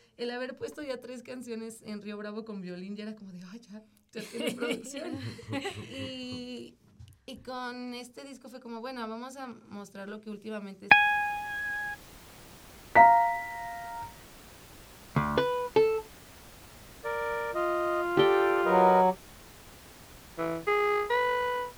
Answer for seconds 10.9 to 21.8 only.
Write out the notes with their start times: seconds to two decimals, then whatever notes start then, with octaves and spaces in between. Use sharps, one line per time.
10.91 G#5
12.95 F5 A#5 B6
15.16 D2
15.38 B4
15.76 A4
17.04 A#4 D5
17.55 F4 D#5
18.17 G4 A4 D5 G5
18.65 F#3 A#4 B4 D#5
20.38 E3
20.67 G#4
21.10 B4